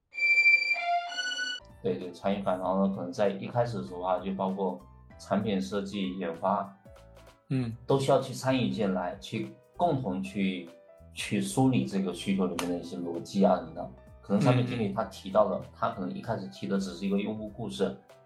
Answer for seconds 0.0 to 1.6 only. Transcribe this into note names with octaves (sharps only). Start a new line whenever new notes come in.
D7
F5
F#6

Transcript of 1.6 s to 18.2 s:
对对，参与感。然后呢，可能在一开始的时候啊，就包括。产品设计、研发，嗯，都需要去参与进来，去共同去去梳理这个需求里面的一些逻辑啊等等。可能产品经理他提到的，他可能一开始提的只是一个用户故事，